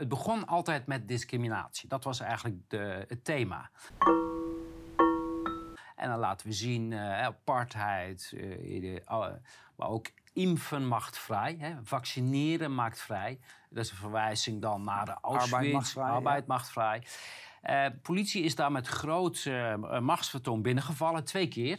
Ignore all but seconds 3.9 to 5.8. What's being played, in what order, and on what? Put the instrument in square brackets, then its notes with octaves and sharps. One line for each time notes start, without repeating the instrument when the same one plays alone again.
[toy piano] C#6
E4 B4 D6
E4 B4 C#6
E6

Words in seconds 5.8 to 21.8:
En dan laten we zien eh, apartheid, eh, maar ook impfen maakt vrij. Hè? Vaccineren maakt vrij. Dat is een verwijzing dan naar de Auschwitz. Arbeid macht vrij, Arbeid ja. macht vrij. Eh, politie is daar met groot eh, machtsvertoon binnengevallen, twee keer.